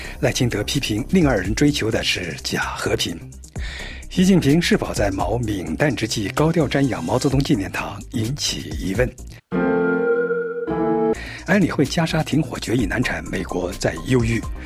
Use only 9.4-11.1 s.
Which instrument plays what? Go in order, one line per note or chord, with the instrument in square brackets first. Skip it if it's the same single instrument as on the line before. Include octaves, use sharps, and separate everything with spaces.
[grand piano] F3 A3 C4 [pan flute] A#4
[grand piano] E3 A#3 E4 [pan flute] A4